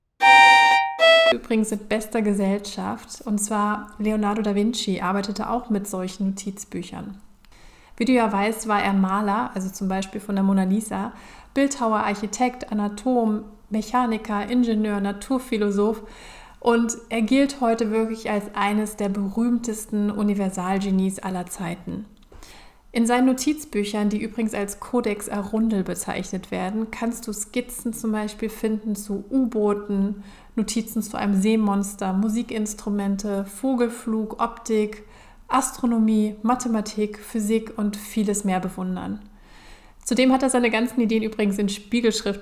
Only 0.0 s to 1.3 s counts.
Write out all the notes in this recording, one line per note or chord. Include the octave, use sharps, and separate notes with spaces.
G5 A#5
E5